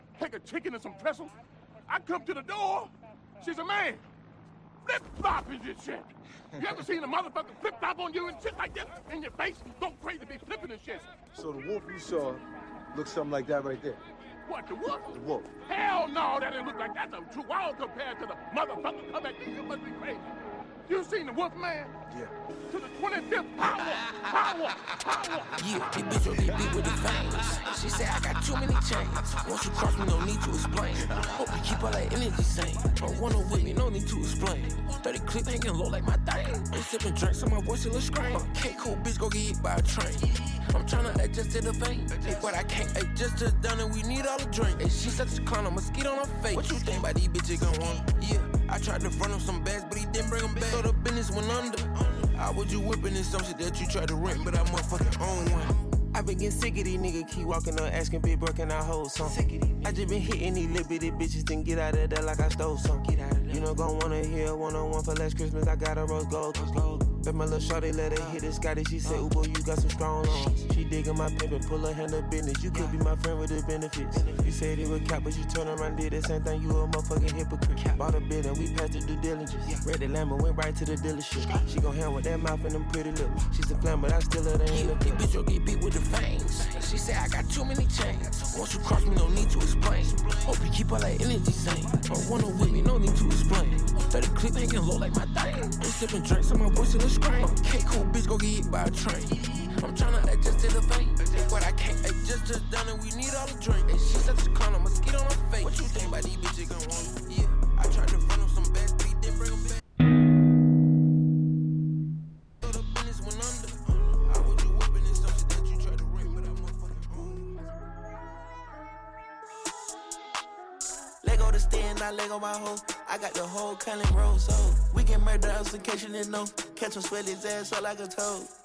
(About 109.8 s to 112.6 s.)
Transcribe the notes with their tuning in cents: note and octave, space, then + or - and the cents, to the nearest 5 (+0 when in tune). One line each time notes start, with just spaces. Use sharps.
D#3 +0 B3 +0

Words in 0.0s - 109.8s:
Take a chicken and some pretzels. I come to the door. She's a man. Flip flop is this shit. You ever seen a motherfucker flip flop on you and shit like this in your face? Go crazy to be flipping and shit. So the wolf you saw looks something like that right there. What, the wolf? The wolf. Hell no, that didn't look like that's a wild compared to the motherfucker come back. You must be crazy. You seen the wolf man? Yeah. To the 25th power, power, power. Yeah, this bitch will get beat with the fangs. She said I got too many chains. Once you cross me, no need to explain. Hope you keep all that energy sane. Don't wanna with me, no need to explain. 30 clip hanging low like my thing. Ain't sipping drinks, so my voice still a scream. Okay, cool, bitch, go get hit by a train. I'm tryna adjust to the vein. Hey, but I can't adjust to done and we need all the drink. Hey, she such a clown, a mosquito on her face. What you think about these bitches gon' want? Yeah, I tried to front him some bags, but he didn't bring them back. So the business went under. How would you whipping in some shit that you tried to rent, but I motherfucking own one? I been getting sick of these niggas keep walking up asking Big Bro can I hold some. I just been hitting these little bitty bitches then get out of there like I stole some. Get out of there. You know gon' wanna hear one on one for last Christmas. I got a rose gold. Bet my little shorty let her hit it Scotty. She said, Ooh boy, you got some strong arms. She digging my pimp and pull her hand of business. You could be my friend with the benefits. You said it was cap, but you turn around did the same thing. You a motherfucking hypocrite. Bought a bid and we passed the due diligence. Read the Lambo, went right to the dealership. She gon' hand with that mouth and them pretty lips. She's a plan, but I still let her in the This bitch will get beat with the fangs. She said I got too many chains. Once you cross me, no need to explain. Hope you keep all that energy sane. Don't wanna with me, no need to explain. 30 clip hanging low like my thing. Ain't sipping drinks, so my voice still a scream. Okay, cool, bitch, go get hit by a train. I'm tryna adjust to the vein. But I can't adjust to done and we need all the drink. And she such a clown, a mosquito on her face. What you think about these bitches gon' want? Yeah, I tried to front him some but he didn't bring them back.